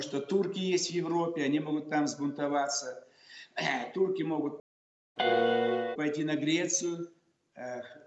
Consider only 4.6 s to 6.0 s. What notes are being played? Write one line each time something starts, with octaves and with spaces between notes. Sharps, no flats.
A#2 F#4 B4 F5 F#5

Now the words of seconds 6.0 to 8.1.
пойти на Грецию, э,